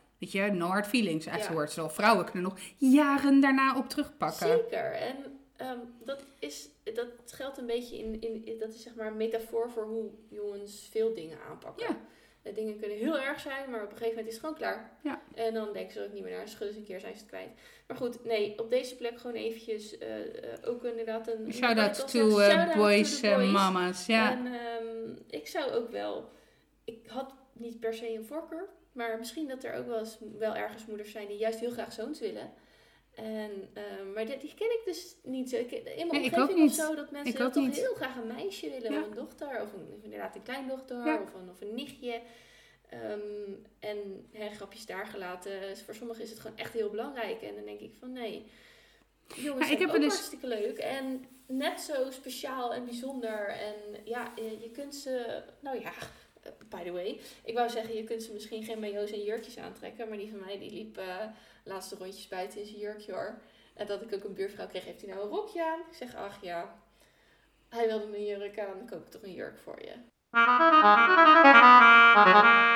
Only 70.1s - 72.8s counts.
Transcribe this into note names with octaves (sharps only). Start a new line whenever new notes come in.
A#3
B3
E4
D#4
G#3
A#3
F#4
E4
D#4
E4
C#4
A#3
B3
A#3
G#3
F#3
G#3
A#3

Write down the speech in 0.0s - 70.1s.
Weet je, no hard feelings Ja. afterwards. Terwijl vrouwen kunnen nog jaren daarna op terugpakken. zeker. En ehm, dat, is, dat geldt een beetje in, in... Dat is zeg maar een metafoor voor hoe jongens veel dingen aanpakken. Ja. De dingen kunnen heel erg zijn, maar op een gegeven moment is het gewoon klaar. Ja. En dan denken ze er ook niet meer naar. Schudden ze een keer, zijn ze het kwijt. Maar goed, nee, op deze plek gewoon eventjes eh, eh, ook inderdaad een... Shout-out to to boys en mama's. Ja. En ehm, ik zou ook wel... Ik had niet per se een voorkeur. Maar misschien dat er ook wel, eens, wel ergens moeders zijn die juist heel graag zoons willen. En, ehm, maar die, die ken ik dus niet zo. Ik, in mijn Nee, omgeving of zo, dat mensen toch niet. heel graag een meisje willen. Ja. Of een dochter. Of, een, of inderdaad een kleindochter. Ja. Of, een, of een nichtje. Ehm, en hè, grapjes daar gelaten. Dus voor sommigen is het gewoon echt heel belangrijk. En dan denk ik van nee... Jongens Ja, ik heb ook dus- hartstikke leuk. En net zo speciaal en bijzonder. En ja, je, kunt ze... Nou ja, by the way. Ik wou zeggen, je kunt ze misschien geen majo's en jurkjes aantrekken. Maar die van mij, die liep eh laatste rondjes buiten in zijn jurkje hoor. En dat ik ook een buurvrouw kreeg, heeft hij nou een rokje aan? Ik zeg, ach ja, hij wilde een jurk aan, dan koop ik toch een jurk voor je.